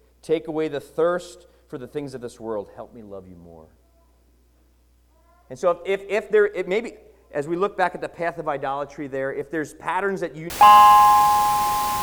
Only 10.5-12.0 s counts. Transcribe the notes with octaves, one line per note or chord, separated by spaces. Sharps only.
G#5 C6